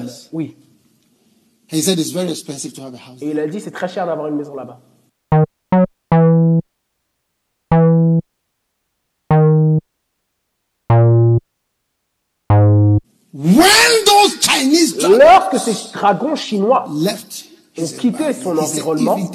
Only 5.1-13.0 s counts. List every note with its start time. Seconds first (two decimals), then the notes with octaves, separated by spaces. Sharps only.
5.32 D#3
5.72 F#3
6.12 E3
7.72 E3
9.31 D#3
10.90 A#2
12.50 G#2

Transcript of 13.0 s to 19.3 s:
When those Chinese dragons Lorsque ces dragons chinois left ont quitté son environnement,